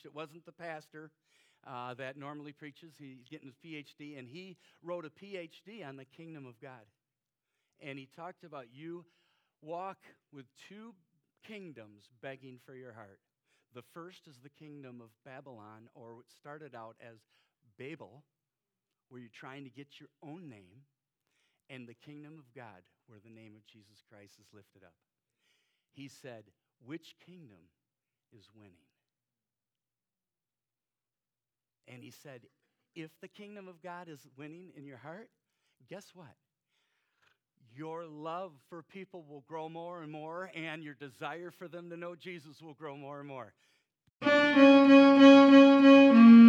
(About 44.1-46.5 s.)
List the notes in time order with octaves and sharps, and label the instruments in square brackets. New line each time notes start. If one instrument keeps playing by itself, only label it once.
[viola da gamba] D4
C#4
C#4
C#4
C#4
C#4
A#3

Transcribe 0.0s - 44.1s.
It wasn't the pastor uh, that normally preaches. He's getting his PhD, and he wrote a PhD on the kingdom of God. And he talked about you walk with two kingdoms begging for your heart. The first is the kingdom of Babylon, or what started out as Babel, where you're trying to get your own name, and the kingdom of God, where the name of Jesus Christ is lifted up. He said, Which kingdom is winning? And he said, If the kingdom of God is winning in your heart, guess what? Your love for people will grow more and more, and your desire for them to know Jesus will grow more and more.